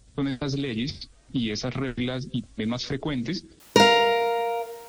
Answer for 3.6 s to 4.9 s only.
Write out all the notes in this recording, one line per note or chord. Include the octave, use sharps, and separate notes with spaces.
A#4 F5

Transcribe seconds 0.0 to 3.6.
son esas leyes y esas reglas y más frecuentes,